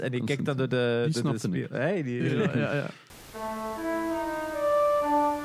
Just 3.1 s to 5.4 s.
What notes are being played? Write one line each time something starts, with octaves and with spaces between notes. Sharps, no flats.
A3
E4
D#4
D5
D4